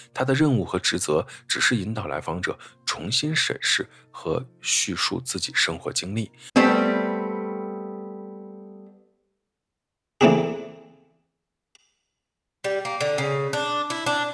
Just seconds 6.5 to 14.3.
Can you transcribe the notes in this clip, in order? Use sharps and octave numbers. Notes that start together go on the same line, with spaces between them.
G3 A3 B3 C4
E3 A3 A#3 C4 D4 G#4
G3
A#3
D3
C#3
D4
E4
D4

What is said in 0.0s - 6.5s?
他的任务和职责只是引导来访者重新审视和叙述自己生活经历，